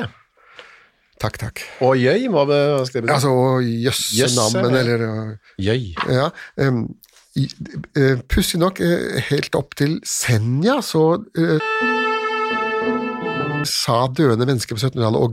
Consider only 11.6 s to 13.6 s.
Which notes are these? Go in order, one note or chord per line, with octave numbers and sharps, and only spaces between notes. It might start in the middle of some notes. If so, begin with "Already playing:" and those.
Already playing: A4
B3
A3
A3
B3
E3 A4
C3
D3